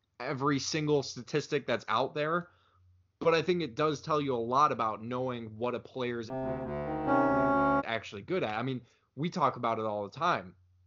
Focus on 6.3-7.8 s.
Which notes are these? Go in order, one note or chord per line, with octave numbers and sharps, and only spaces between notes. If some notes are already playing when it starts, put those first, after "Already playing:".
Already playing: C3
D2
D2
D#3
C3 C#4
D2
D2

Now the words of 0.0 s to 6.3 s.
every single statistic that's out there, but I think it does tell you a lot about knowing what a player is